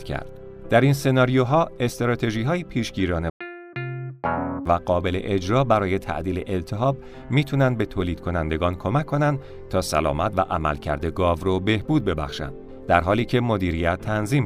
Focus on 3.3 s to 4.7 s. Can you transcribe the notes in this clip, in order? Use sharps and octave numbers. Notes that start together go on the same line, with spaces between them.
F4
C3 F4
E2 B2 F#3 G#5 A5 F6
C#4